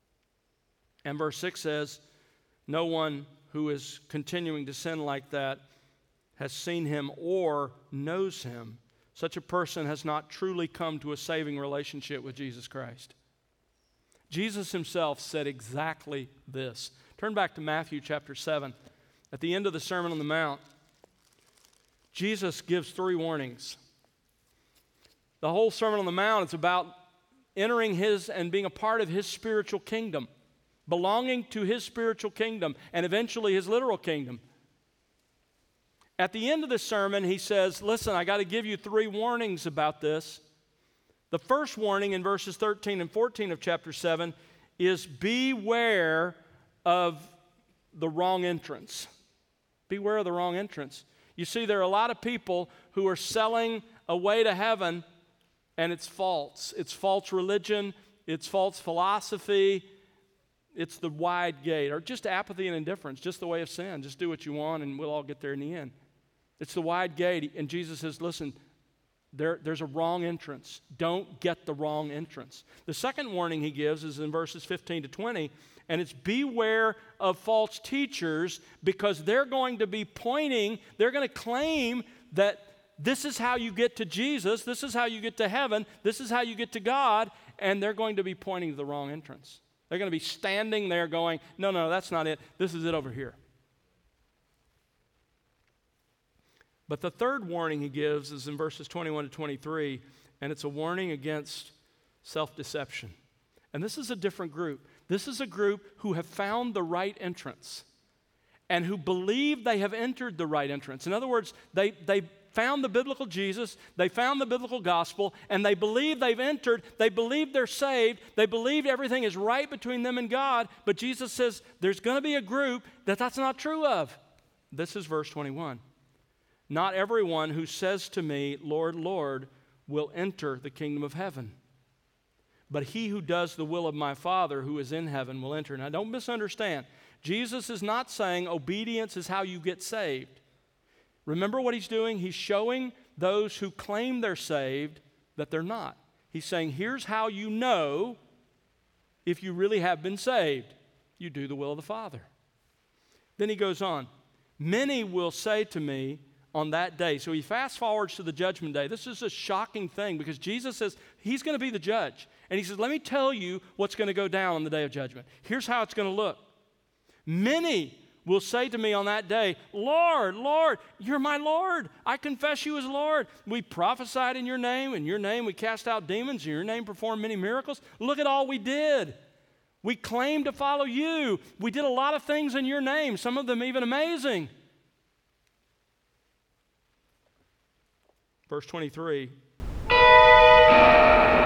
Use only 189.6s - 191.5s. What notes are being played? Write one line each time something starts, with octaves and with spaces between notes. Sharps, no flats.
A4 B4 D#5
E2 A#2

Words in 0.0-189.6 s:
And verse 6 says, No one who is continuing to sin like that has seen him or knows him. such a person has not truly come to a saving relationship with Jesus Christ. Jesus himself said exactly this. Turn back to Matthew chapter 7. At the end of the Sermon on the Mount, Jesus gives three warnings. The whole Sermon on the Mount is about entering his and being a part of his spiritual kingdom, belonging to his spiritual kingdom, and eventually his literal kingdom. At the end of the sermon, he says, Listen, I got to give you three warnings about this. The first warning in verses 13 and 14 of chapter 7 is beware of the wrong entrance. Beware of the wrong entrance. You see, there are a lot of people who are selling a way to heaven, and it's false. It's false religion, it's false philosophy, it's the wide gate, or just apathy and indifference, just the way of sin. Just do what you want, and we'll all get there in the end. It's the wide gate. And Jesus says, listen, there, there's a wrong entrance. Don't get the wrong entrance. The second warning he gives is in verses 15 to 20, and it's beware of false teachers because they're going to be pointing, they're going to claim that this is how you get to Jesus, this is how you get to heaven, this is how you get to God, and they're going to be pointing to the wrong entrance. They're going to be standing there going, no, no, that's not it. This is it over here. But the third warning he gives is in verses 21 to 23, and it's a warning against self deception. And this is a different group. This is a group who have found the right entrance and who believe they have entered the right entrance. In other words, they, they found the biblical Jesus, they found the biblical gospel, and they believe they've entered, they believe they're saved, they believe everything is right between them and God, but Jesus says there's going to be a group that that's not true of. This is verse 21. Not everyone who says to me, Lord, Lord, will enter the kingdom of heaven. But he who does the will of my Father who is in heaven will enter. Now, don't misunderstand. Jesus is not saying obedience is how you get saved. Remember what he's doing? He's showing those who claim they're saved that they're not. He's saying, here's how you know if you really have been saved you do the will of the Father. Then he goes on, Many will say to me, on that day. So he fast forwards to the judgment day. This is a shocking thing because Jesus says he's going to be the judge. And he says, Let me tell you what's going to go down on the day of judgment. Here's how it's going to look. Many will say to me on that day, Lord, Lord, you're my Lord. I confess you as Lord. We prophesied in your name. In your name, we cast out demons. In your name, performed many miracles. Look at all we did. We claimed to follow you. We did a lot of things in your name, some of them even amazing. Verse 23